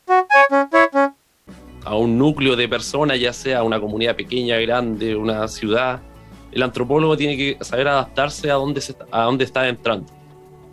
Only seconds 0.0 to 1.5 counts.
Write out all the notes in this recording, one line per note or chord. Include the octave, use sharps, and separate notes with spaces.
F#4
C#5 G#5
C#4
E4 C#5
C#4